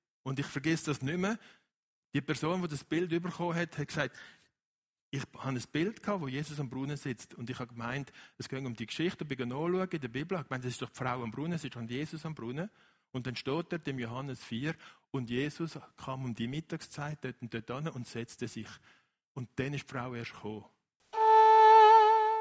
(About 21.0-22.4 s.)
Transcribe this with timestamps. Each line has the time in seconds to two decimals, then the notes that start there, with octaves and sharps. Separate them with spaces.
21.18 A4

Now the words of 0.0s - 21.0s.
Und ich vergesse das nicht mehr. Die Person, die das Bild bekommen hat, hat gesagt, ich habe ein Bild gehabt, wo Jesus am Brunnen sitzt. Und ich habe gemeint, es ging um die Geschichte, ich bin nachschauen in der Bibel. Ich meine, das ist doch die Frau am Brunnen, es ist doch Jesus am Brunnen. Und dann steht dort im Johannes 4, und Jesus kam um die Mittagszeit dort und dort an und setzte sich. Und dann ist die Frau erst gekommen.